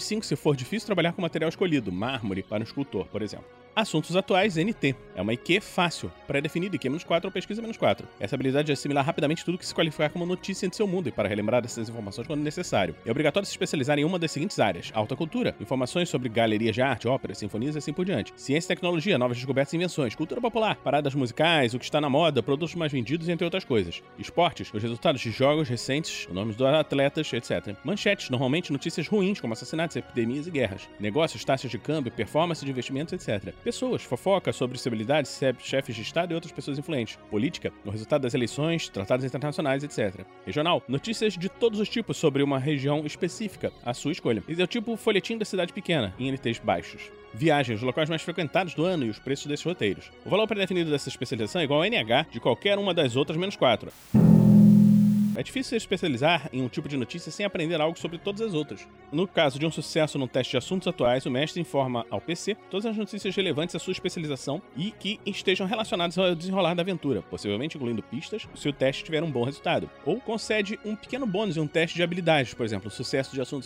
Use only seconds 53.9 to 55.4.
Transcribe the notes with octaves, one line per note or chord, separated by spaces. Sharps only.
B2 E3 F#3 G#3